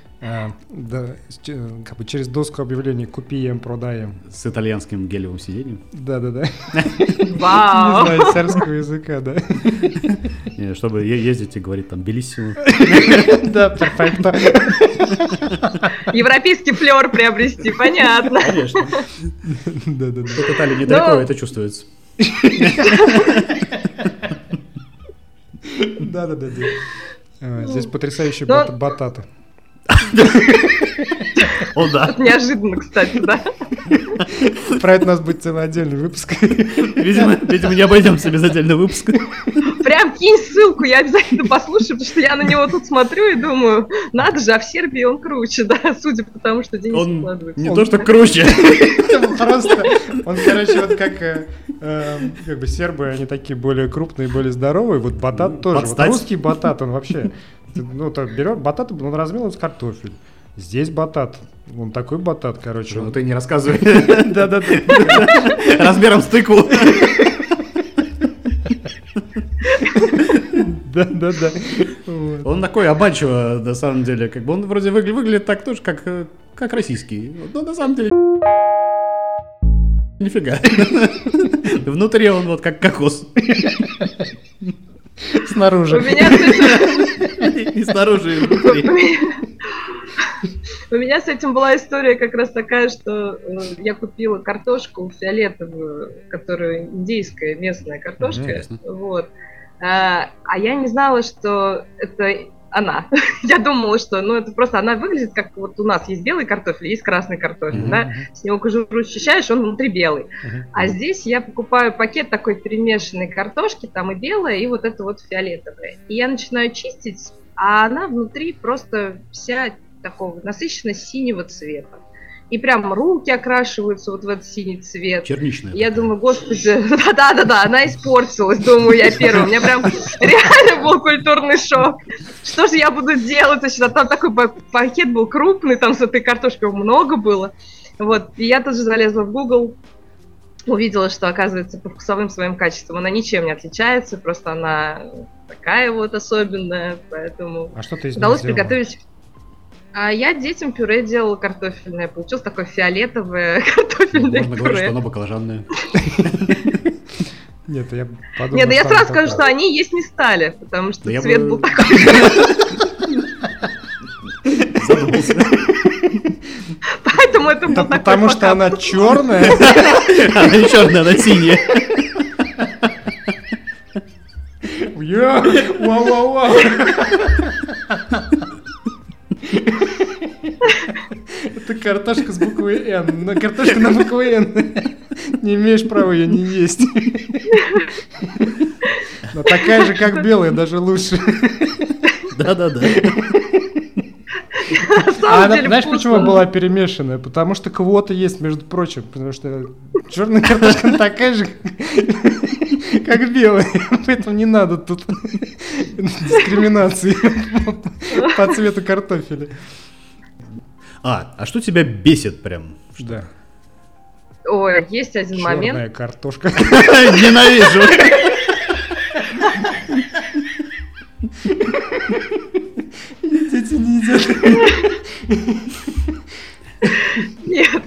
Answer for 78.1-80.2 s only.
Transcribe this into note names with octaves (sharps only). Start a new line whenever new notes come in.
F4
D#5 G#5
A1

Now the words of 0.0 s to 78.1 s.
а, да, как бы через доску объявлений купием, продаем. С итальянским гелевым сиденьем? Да-да-да. Вау! Не знаю сербского языка, да. Чтобы ездить и говорить там белиссимо. Да, перфекто. Европейский флер приобрести, понятно. Конечно. Да-да-да. В Италии недалеко это чувствуется. Да-да-да. Здесь потрясающие бататы. О, да. Неожиданно, кстати, да. Про это у нас будет целый отдельный выпуск. Видимо, видимо, не обойдемся без отдельного выпуска. Прям кинь ссылку, я обязательно послушаю, потому что я на него тут смотрю и думаю, надо же, а в Сербии он круче, да, судя по тому, что Денис он вкладывается. Не он... то, что круче. Просто, он, короче, вот как, э, э, как бы сербы, они такие более крупные, более здоровые, вот батат тоже. Вот русский батат, он вообще ну, то берет батат, он размелывает картофель. Здесь батат. Он такой батат, короче. Ну, ты не рассказывай. Да-да-да. Размером с тыкву. Да, да, да. Он такой обманчиво, на самом деле. Как бы он вроде выглядит, выглядит так тоже, как, как российский. Но на самом деле